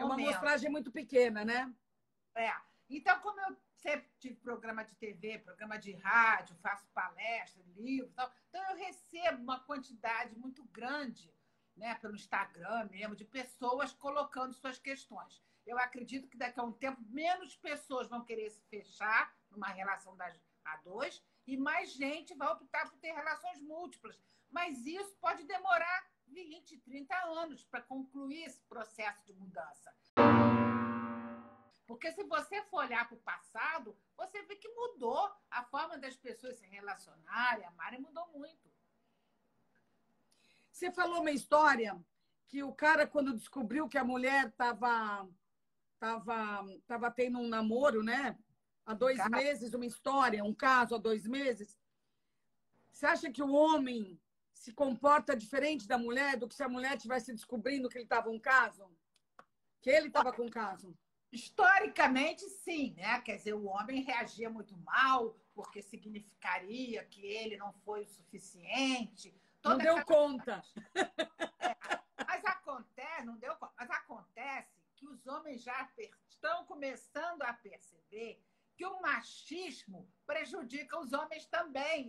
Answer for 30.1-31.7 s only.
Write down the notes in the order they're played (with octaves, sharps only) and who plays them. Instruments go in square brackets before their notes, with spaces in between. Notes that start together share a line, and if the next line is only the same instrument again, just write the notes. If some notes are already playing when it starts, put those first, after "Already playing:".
[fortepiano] G2 A#2 B3 D4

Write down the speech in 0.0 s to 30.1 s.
É uma mostragem muito pequena, né? É. Então, como eu sempre tive programa de TV, programa de rádio, faço palestra, livro, tal, então eu recebo uma quantidade muito grande, né, pelo Instagram mesmo, de pessoas colocando suas questões. Eu acredito que daqui a um tempo menos pessoas vão querer se fechar numa relação das a dois e mais gente vai optar por ter relações múltiplas. Mas isso pode demorar 20, 30 anos para concluir esse processo de mudança.